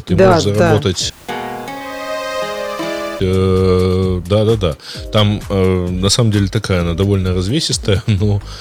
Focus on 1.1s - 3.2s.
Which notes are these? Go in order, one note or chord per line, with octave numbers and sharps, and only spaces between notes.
B2 G#3 A#3
C#4 C5 D#5
G#3 D5
G#3 E4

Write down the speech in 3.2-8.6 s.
э, Да-да-да. Там э, на самом деле такая, она довольно развесистая, но